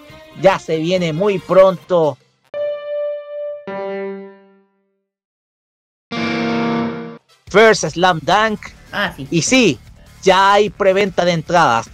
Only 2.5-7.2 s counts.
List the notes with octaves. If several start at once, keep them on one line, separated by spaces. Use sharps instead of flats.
D5
G3
E3 A#3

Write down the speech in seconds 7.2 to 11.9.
First Slam Dunk. Ah, sí. Y sí, ya hay preventa de entradas.